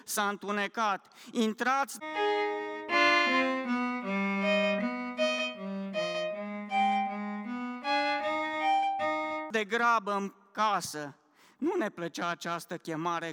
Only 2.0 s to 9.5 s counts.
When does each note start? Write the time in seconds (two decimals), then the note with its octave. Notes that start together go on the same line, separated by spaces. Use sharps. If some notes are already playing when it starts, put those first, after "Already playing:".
Already playing: D#4
2.15 G#4
2.90 D4 F4
3.29 C4
3.67 B3
4.05 G3
4.43 D#5
4.81 B3
5.19 B3 D#5
5.57 G3
5.94 F3 D#5
6.33 G#3
6.70 G#3 G5
7.08 G#3
7.47 B3
7.85 D4 G#5
8.22 D#4
8.61 G5
8.99 D#4